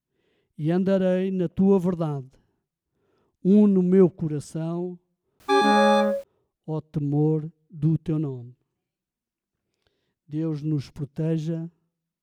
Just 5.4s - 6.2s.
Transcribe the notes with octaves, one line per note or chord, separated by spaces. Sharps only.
C#4 G4 G#5 D6
G#3 C#4
C#5